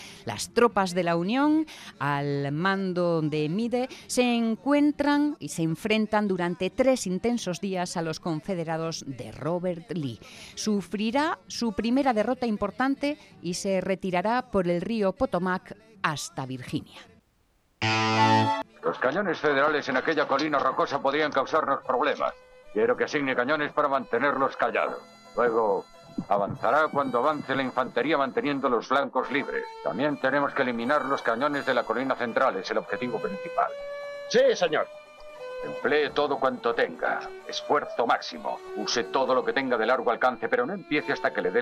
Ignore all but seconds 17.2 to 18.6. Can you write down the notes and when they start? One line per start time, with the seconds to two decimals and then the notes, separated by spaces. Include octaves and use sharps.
17.83 A2
18.13 C#4 E5 A5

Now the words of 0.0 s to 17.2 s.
Las tropas de la Unión, al mando de Mide, se encuentran y se enfrentan durante tres intensos días a los confederados de Robert Lee. Su sufrirá su primera derrota importante y se retirará por el río Potomac hasta Virginia.